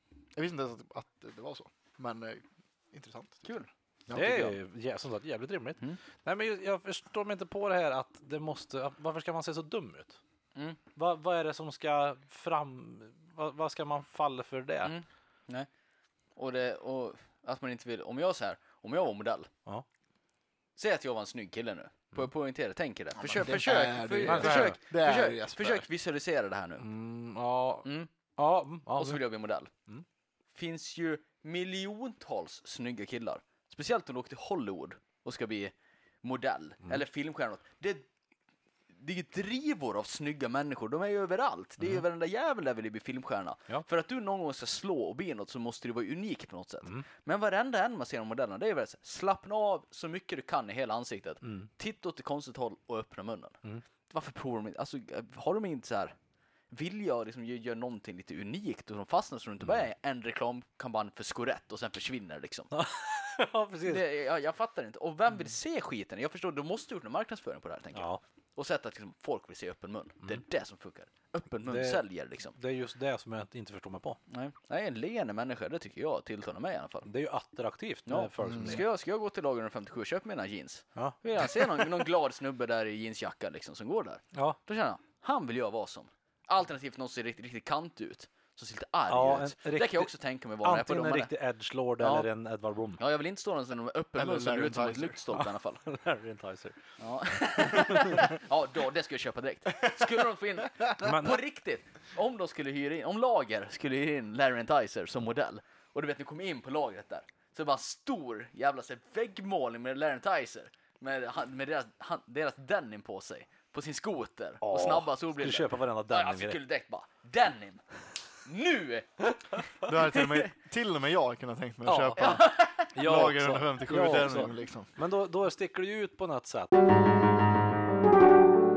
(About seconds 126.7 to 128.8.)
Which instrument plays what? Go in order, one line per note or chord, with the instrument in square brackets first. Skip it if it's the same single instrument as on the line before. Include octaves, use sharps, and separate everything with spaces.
[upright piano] G3 [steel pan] F#4
[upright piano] G#2
G#2
G#2
G#2
G#2
G#2
G3
[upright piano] F#3 [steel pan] G#4
[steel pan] G4
[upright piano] D4 [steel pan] F#4
[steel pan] G4
[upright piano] F#3
A3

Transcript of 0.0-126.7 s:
jag visste inte ens att, att det var så. Men eh, intressant. Kul. Ja, Det är ju som sagt jävligt rimligt. Mm. Nej, men jag förstår mig inte på det här att det måste. Varför ska man se så dum ut? Mm. Vad, vad är det som ska fram? Vad, vad ska man falla för det? Mm. Nej. Och, det, och att man inte vill, om jag så här, om jag var modell, Ja. Säg att jag var en snygg kille nu. Po poängtera, tänk er det. Försök, det försök, är för, du. försök, Det är du, försök, Jesper. försök visualisera det här nu. Mm, ja. Mm. Ja. mm, ja. Och så vill jag bli modell. Finns ju miljontals snygga killar. Speciellt om du åker till Hollywood och ska bli modell eller filmstjärna. Det, det är ju drivor av snygga människor. De är ju överallt. Det är ju varenda jävel där vill bli filmstjärna. Ja. För att du någon gång ska slå och bli något så måste du vara unik på något sätt. Men varenda en man ser av modellerna, det är väl så slappna av så mycket du kan i hela ansiktet. Titta åt ett konstigt håll och öppna munnen. Varför provar de inte? Alltså, har de inte så här vilja att liksom göra gör någonting lite unikt och de fastnar så det inte bara är en reklamkampanj för Scorette och sen försvinner liksom. ja, precis. Det, jag, jag fattar inte. Och vem vill se skiten? Jag förstår, de måste ha gjort en marknadsföring på det här tänker jag. Och sett att liksom, folk vill se öppen mun. Det är det som funkar. Öppen mun Det- säljer liksom. det är just det som jag inte förstår mig på. Nej, Nej en leende människa, det tycker jag tilltalar mig i alla fall. Det är ju attraktivt med Ja, folk som ska det. jag, ska jag gå till lager 157 och köpa mina jeans? Ja. Vill jag se någon, någon glad snubbe där i jeansjacka liksom som går där? Ja. Då känner jag, han vill jag vara som. Alternativt någon som ser riktigt, riktigt kant ut. Som ser lite arg Ja, en ut. det riktig- kan jag också tänka mig vara när jag är på Antingen en riktig edgelord Ja. eller en Edvard Blom. Ja, jag vill inte stå någonstans med öppen mun Larry ut som ett Tyser. lyktstolpe i alla fall. Larry Enticer. Ja, ja då, det ska jag köpa direkt. Skulle de få in, Men- på riktigt, om de skulle hyra in, om Lager skulle hyra in Larry Enticer som modell, och du vet, ni kommer in på lagret där, så är det bara en stor jävla så väggmålning med Larry Enticer, med, med deras, han, deras denim på sig, på sin skoter, och Åh, snabba skulle solbrillor. köpa varenda Ja, jag skulle direkt bara, denim! Nu! Då hade till och med, till och med jag kunnat tänkt mig att Ja. köpa Jag Lager också. 157 Jag denim liksom. Men då, då sticker det ju ut på något sätt.